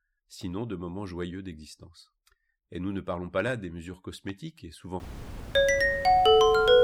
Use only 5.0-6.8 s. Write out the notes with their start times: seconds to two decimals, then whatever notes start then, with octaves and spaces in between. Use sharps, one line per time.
5.55 C#5
5.69 B6
5.81 A#6
6.05 F#5
6.26 A4
6.41 C6
6.55 F6
6.68 B4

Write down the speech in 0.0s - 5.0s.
sinon de moments joyeux d'existence. Et nous ne parlons pas là des mesures cosmétiques et souvent